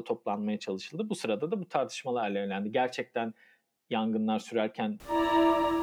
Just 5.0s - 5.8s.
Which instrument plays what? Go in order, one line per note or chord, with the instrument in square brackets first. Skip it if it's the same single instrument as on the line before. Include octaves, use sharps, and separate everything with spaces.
[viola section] E4 D5 A#5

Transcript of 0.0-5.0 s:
toplanmaya çalışıldı. Bu sırada da bu tartışmalar alevlendi. Gerçekten yangınlar sürerken